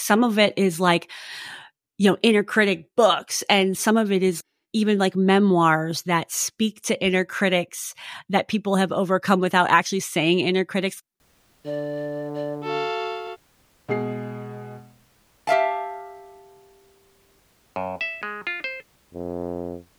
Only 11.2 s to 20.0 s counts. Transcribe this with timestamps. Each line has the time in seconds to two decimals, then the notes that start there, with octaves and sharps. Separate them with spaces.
11.65 D3 D5
12.34 D5
12.63 F#4 A4 F5
13.89 B2 G#3 G#4 C7
15.47 G4 E5 F5 A5
17.76 F#2
18.01 E5
18.23 G#3
18.47 F4
18.64 C5
19.14 F2